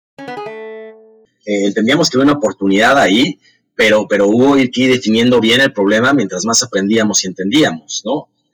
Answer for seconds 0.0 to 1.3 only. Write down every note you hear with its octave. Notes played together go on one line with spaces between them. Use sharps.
C#4
B3
G#4
A3